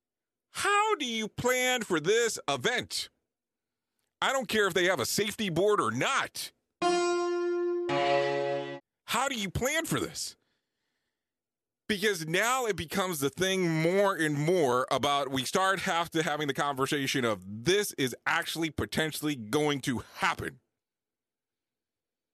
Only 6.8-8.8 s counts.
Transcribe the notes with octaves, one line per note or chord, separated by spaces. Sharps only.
F4
C#3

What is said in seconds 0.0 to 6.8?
How do you plan for this event? I don't care if they have a safety board or not.